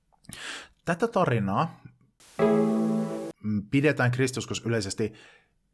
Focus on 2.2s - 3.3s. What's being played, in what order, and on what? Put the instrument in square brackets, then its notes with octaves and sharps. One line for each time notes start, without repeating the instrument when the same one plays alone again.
[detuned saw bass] E3 [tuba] A3 [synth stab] E4 G#4 [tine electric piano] G4 C#5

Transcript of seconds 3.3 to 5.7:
pidetään kristuskos yleisesti